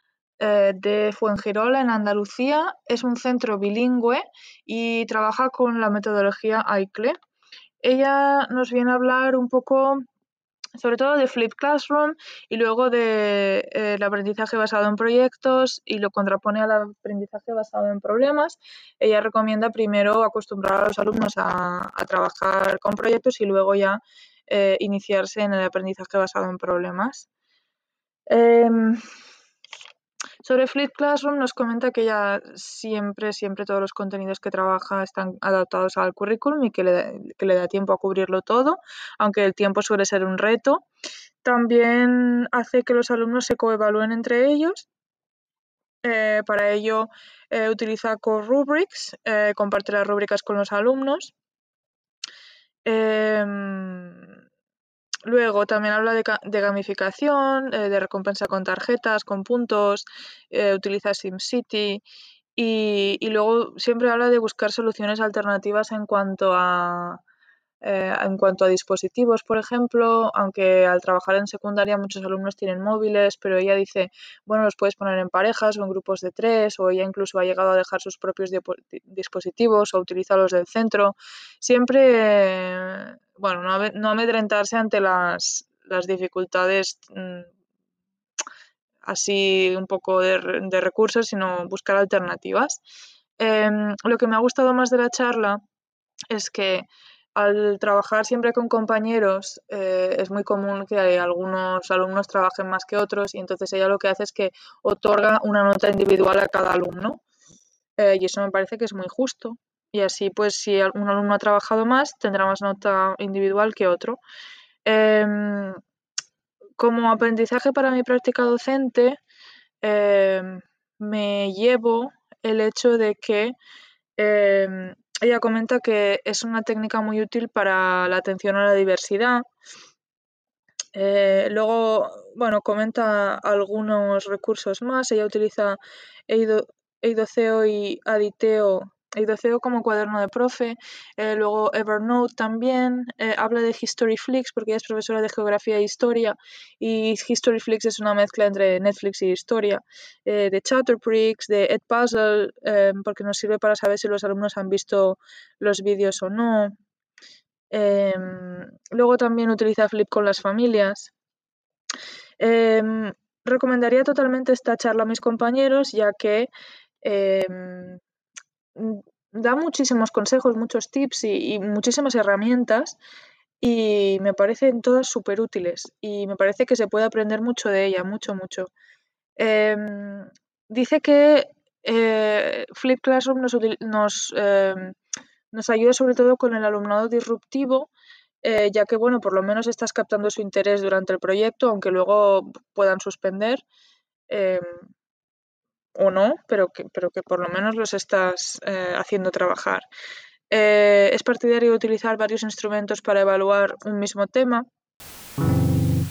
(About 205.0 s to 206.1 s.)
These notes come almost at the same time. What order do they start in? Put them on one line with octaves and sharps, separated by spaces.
C#3 E3 F#2 A#2 C4